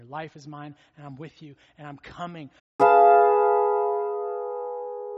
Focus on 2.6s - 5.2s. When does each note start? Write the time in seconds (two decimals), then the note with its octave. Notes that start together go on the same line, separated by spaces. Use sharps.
2.80 G#4 B4 F5 A5